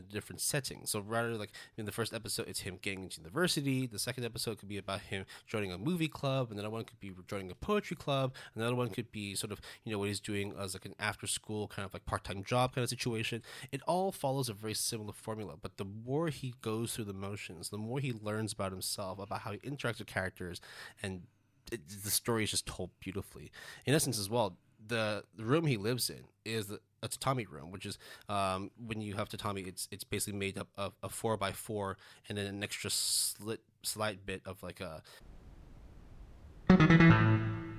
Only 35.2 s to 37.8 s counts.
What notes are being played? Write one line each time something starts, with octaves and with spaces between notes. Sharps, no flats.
F#3
D#3
E3
E3
A2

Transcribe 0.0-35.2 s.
different setting. So rather like in the first episode, it's him getting into university. The second episode could be about him joining a movie club. Another one could be joining a poetry club. Another one could be sort of you know what he's doing as like an after school kind of like part time job kind of situation. It all follows a very similar formula. But the more he goes through the motions, the more he learns about himself, about how he interacts with characters, and it, the story is just told beautifully. In essence, as well, the, the room he lives in is a tatami room, which is um, when you have tatami, it's it's basically made up of a four by four and then an extra slit slight bit of like a